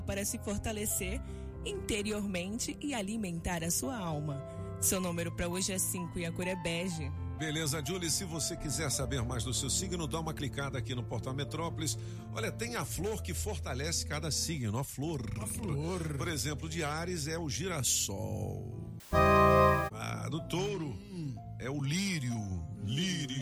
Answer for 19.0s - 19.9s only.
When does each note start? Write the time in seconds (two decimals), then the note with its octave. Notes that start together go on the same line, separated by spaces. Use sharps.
19.13 E2 C#3 G3 E4 G4 C5 D#5